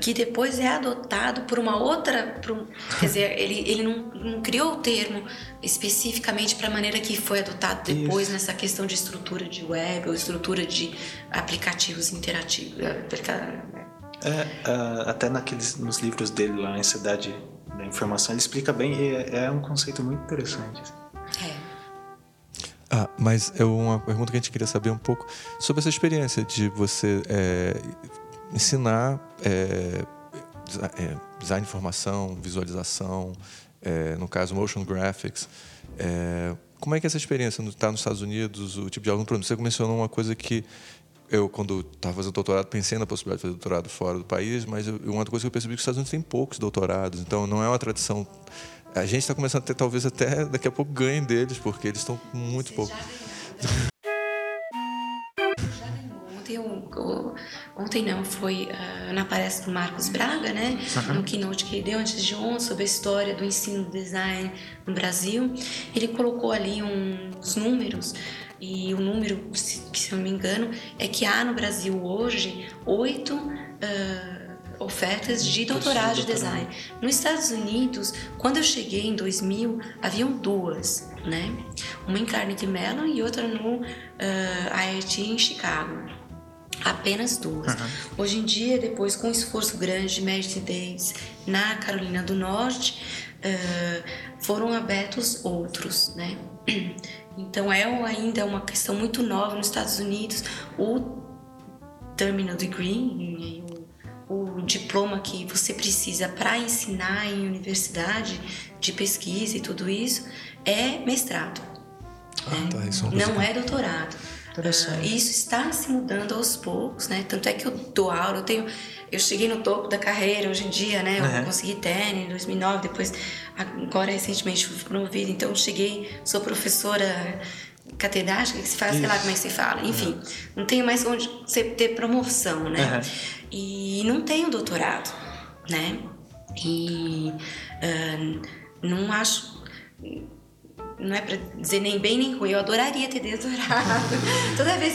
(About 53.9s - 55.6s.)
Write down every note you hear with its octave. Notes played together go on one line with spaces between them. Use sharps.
G#4 E5
B3 A#5
F4 G4 E5 G5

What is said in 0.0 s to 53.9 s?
que depois é adotado por uma outra. Por um, quer dizer, ele, ele não, não, criou o termo especificamente para a maneira que foi adotado depois Isso. nessa questão de estrutura de web ou estrutura de aplicativos interativos. É, uh, até naqueles, nos livros dele lá em Cidade da Informação, ele explica bem e é, é um conceito muito interessante. É. Ah, mas é uma pergunta que a gente queria saber um pouco sobre essa experiência de você é, ensinar é, é, design de informação, visualização, é, no caso motion graphics. É, como é que é essa experiência estar tá nos Estados Unidos, o tipo de aluno? Você mencionou uma coisa que eu, quando estava fazendo doutorado, pensei na possibilidade de fazer doutorado fora do país, mas eu, uma outra coisa que eu percebi é que os Estados Unidos têm poucos doutorados, então não é uma tradição. A gente está começando a ter, talvez até daqui a pouco ganhem deles, porque eles estão muito pouco.